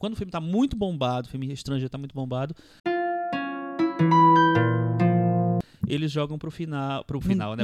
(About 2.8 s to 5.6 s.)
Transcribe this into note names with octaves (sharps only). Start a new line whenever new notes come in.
F4
C#4
E4
E3
B5
G6
A#2
F3